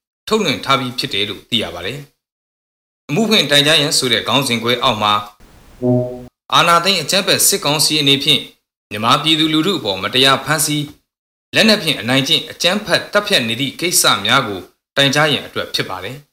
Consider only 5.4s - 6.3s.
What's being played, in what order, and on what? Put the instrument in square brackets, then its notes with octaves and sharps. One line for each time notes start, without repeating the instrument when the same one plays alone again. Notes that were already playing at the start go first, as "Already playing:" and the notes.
[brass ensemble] B2